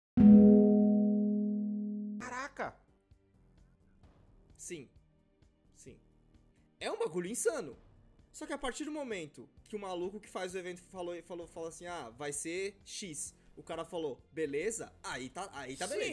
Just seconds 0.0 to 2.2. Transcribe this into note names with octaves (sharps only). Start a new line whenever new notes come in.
G#3 B3